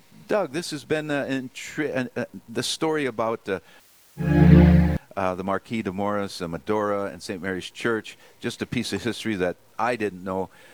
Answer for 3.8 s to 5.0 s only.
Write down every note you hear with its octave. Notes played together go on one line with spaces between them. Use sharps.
D#2 D3 F3 G#5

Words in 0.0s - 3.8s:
Doug, this has been uh, intri- uh, uh, the story about uh,